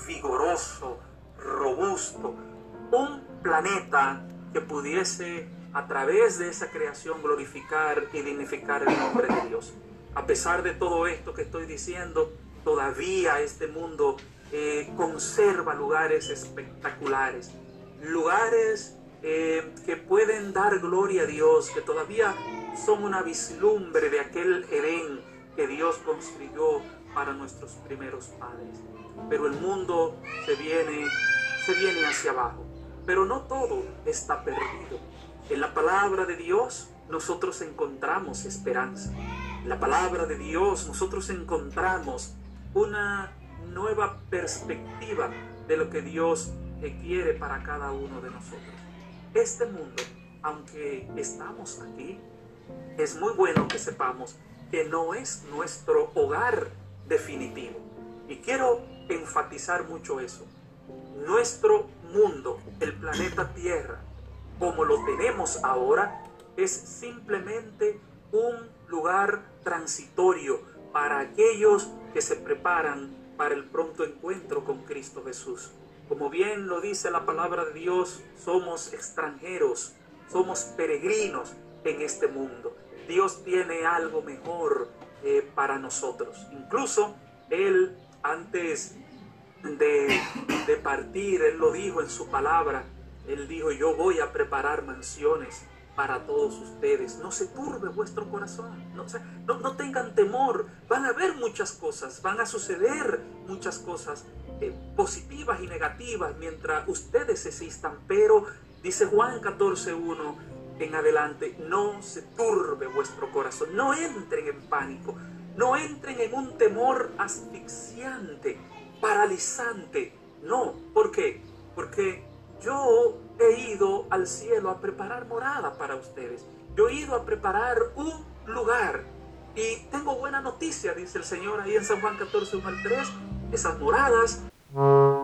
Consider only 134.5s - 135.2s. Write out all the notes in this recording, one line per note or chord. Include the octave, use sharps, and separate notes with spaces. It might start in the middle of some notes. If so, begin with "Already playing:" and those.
C#3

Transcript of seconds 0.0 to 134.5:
vigoroso, robusto. Un planeta que pudiese a través de esa creación glorificar y dignificar el nombre de Dios. A pesar de todo esto que estoy diciendo, todavía este mundo eh, conserva lugares espectaculares, lugares eh, que pueden dar gloria a Dios, que todavía son una vislumbre de aquel Edén que Dios construyó para nuestros primeros padres. Pero el mundo se viene, se viene hacia abajo. Pero no todo está perdido. En la palabra de Dios nosotros encontramos esperanza. En la palabra de Dios nosotros encontramos una nueva perspectiva de lo que Dios quiere para cada uno de nosotros. Este mundo, aunque estamos aquí, es muy bueno que sepamos que no es nuestro hogar definitivo. Y quiero enfatizar mucho eso. Nuestro mundo, el planeta Tierra, como lo tenemos ahora, es simplemente un lugar transitorio para aquellos que se preparan para el pronto encuentro con Cristo Jesús. Como bien lo dice la palabra de Dios, somos extranjeros, somos peregrinos en este mundo. Dios tiene algo mejor eh, para nosotros. Incluso Él, antes de, partir, Él lo dijo en su palabra, Él dijo, yo voy a preparar mansiones para todos ustedes. No se turbe vuestro corazón, no, no, no, tengan temor. Van a haber muchas cosas, van a suceder muchas cosas eh, positivas y negativas mientras ustedes existan. Pero, dice Juan 14.1 en adelante, no se turbe vuestro corazón, no entren en pánico, no entren en un temor asfixiante, paralizante. No, ¿por qué? Porque yo he ido al cielo a preparar morada para ustedes. Yo he ido a preparar un lugar. Y tengo buena noticia, dice el Señor ahí en San Juan 14, 1 al 3. Esas moradas